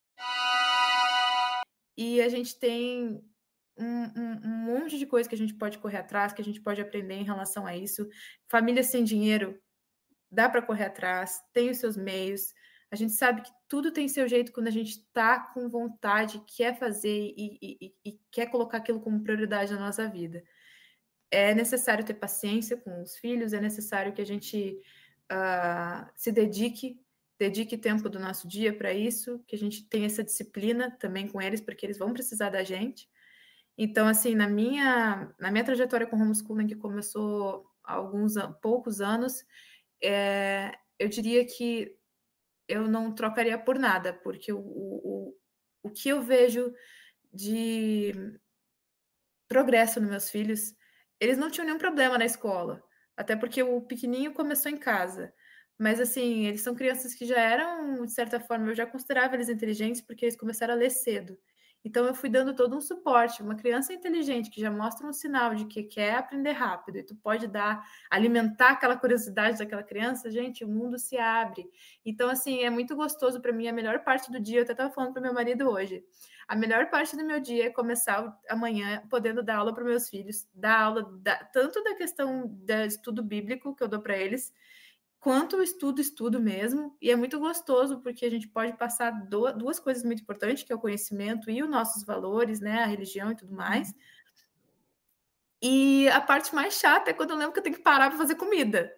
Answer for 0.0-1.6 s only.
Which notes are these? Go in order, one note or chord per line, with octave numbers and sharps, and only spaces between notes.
F#5 B5 D#6 F6 F#6